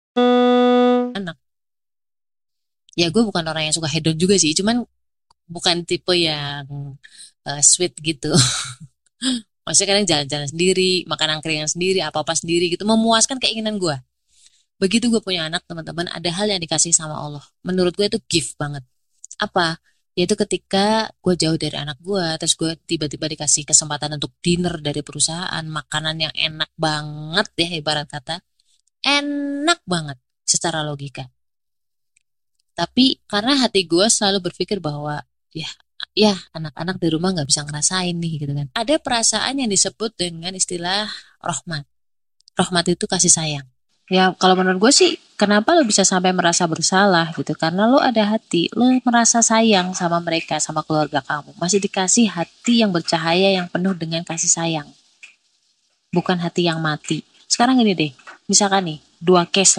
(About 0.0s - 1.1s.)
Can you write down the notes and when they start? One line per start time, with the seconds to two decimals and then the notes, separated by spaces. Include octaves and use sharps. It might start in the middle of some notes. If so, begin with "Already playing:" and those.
0.17 B3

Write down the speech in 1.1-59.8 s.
anak, ya gue bukan orang yang suka hedon juga sih cuman bukan tipe yang uh, sweet gitu. Maksudnya kadang jalan-jalan sendiri makan angkringan sendiri apa-apa sendiri gitu memuaskan keinginan gue. Begitu gue punya anak teman-teman ada hal yang dikasih sama Allah. Menurut gue itu gift banget. Apa? Yaitu ketika gue jauh dari anak gue terus gue tiba-tiba dikasih kesempatan untuk dinner dari perusahaan makanan yang enak banget ya ibarat kata. Enak banget secara logika tapi karena hati gue selalu berpikir bahwa ya ya anak-anak di rumah nggak bisa ngerasain nih gitu kan. Ada perasaan yang disebut dengan istilah rahmat. Rahmat itu kasih sayang. Ya kalau menurut gue sih kenapa lo bisa sampai merasa bersalah gitu? Karena lo ada hati lo merasa sayang sama mereka sama keluarga kamu. Masih dikasih hati yang bercahaya yang penuh dengan kasih sayang. Bukan hati yang mati. Sekarang ini deh misalkan nih dua case